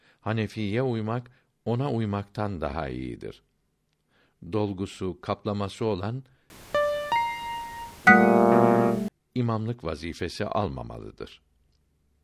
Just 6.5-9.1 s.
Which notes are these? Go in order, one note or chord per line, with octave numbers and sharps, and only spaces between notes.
D5
A#5 C7
A#2 G3 A3 F#5 D#6 F#6 B6 C#7
B2